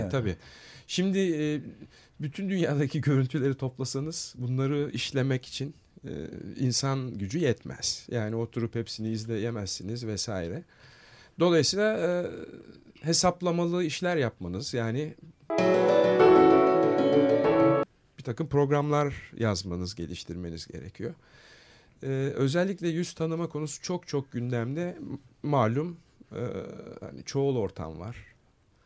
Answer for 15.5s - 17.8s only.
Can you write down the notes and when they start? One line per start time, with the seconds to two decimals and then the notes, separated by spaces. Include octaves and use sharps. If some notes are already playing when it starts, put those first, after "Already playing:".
Already playing: E4 G#4
15.58 F#3
15.74 B3
15.88 D4
16.04 F#3
16.19 E3 F#4 A4
16.36 C#4
16.50 E3
16.67 C#4
16.83 D3
16.98 C#4
17.13 D3
17.29 D3
17.44 E3 A4 C#5
17.60 C#3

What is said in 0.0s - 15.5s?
Evet. tabii. Şimdi e, bütün dünyadaki görüntüleri toplasanız bunları işlemek için e, insan gücü yetmez. Yani oturup hepsini izleyemezsiniz vesaire. Dolayısıyla e, hesaplamalı işler yapmanız yani